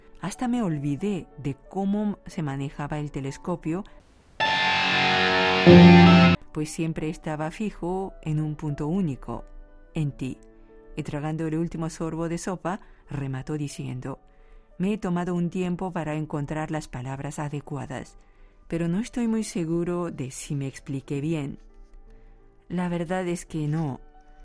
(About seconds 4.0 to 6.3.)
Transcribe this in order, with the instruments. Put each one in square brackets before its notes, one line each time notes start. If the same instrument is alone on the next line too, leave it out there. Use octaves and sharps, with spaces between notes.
[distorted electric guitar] F#2 A5
[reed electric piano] F#2 F3 [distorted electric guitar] G3 D4
[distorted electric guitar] C4 E5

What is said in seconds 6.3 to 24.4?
pues siempre estaba fijo en un punto único, en ti. Y tragando el último sorbo de sopa, remató diciendo, me he tomado un tiempo para encontrar las palabras adecuadas, pero no estoy muy seguro de si me expliqué bien. La verdad es que no,